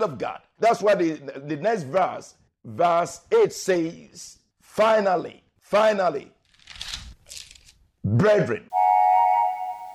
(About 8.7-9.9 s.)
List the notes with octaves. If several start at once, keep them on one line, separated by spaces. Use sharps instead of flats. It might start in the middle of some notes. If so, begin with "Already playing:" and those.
E5 F#5 G#5 A#5